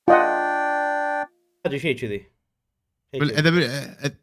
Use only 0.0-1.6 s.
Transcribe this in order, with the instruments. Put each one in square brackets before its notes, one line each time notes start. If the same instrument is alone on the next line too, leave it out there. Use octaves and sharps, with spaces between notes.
[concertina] D4 D5 G5 [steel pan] F4 D#5 F#5